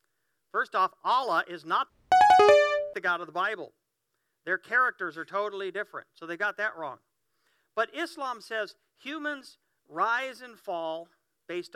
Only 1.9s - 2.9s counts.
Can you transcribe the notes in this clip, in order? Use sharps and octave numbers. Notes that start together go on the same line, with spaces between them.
F#5
G#5
F#5
G#4
D5